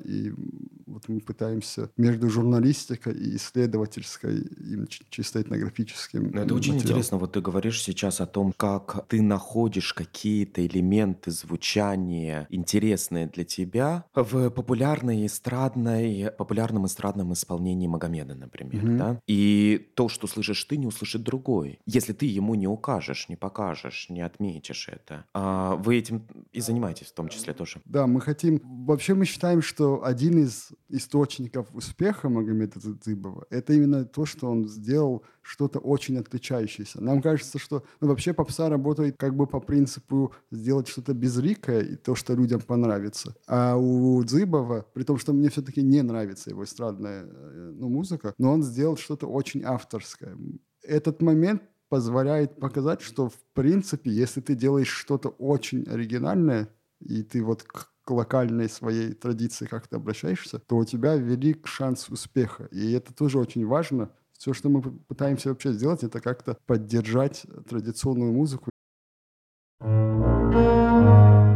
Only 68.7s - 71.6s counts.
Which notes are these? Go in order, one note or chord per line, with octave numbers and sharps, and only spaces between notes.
A2
A#1
A#3
G#2